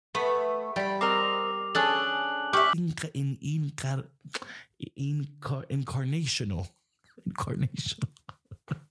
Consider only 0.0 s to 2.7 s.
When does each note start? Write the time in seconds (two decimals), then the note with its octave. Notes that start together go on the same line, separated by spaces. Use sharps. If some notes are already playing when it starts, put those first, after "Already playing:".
0.15 A3 B3
0.76 G3 G5 B5
1.01 C4 A#4 D#5 D6 F7
1.75 C#4 D4 G#4 A4 G#5 F#6 F#7
2.53 G4 E5 C#6 D6 F6 F#7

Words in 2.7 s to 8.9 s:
incar, incarnational. Incarnational